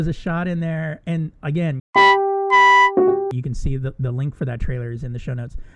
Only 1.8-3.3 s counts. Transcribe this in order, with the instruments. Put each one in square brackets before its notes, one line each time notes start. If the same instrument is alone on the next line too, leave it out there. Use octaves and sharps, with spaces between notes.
[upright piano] G4 [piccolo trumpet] B5
[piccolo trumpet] B5
[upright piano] F#4
G4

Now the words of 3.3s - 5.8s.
you can see the, the link for that trailer is in the show notes.